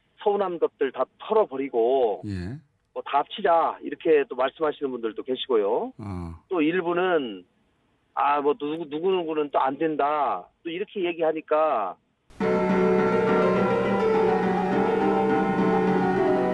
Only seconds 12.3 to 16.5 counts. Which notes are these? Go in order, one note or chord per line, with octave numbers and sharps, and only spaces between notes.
B2 F#3 A4
A4
B2 F#3
A4
B2 F#3
A4
A#4
B2 F#3 D5
C5
A#2 G3 B4
A#4
A#2 G3 B4
A4
A#2 F#3 G#4
F#4
A#2 F#3 G4
G#4
C3 D#3 G3 A4
A#4
C3 D#3 G3 A4
C3 D#3 F#3
C3 D#3 F#3 A4
G#4
C#3 F#3 G4
F#4
C#3 F#3 E4
D#4
B3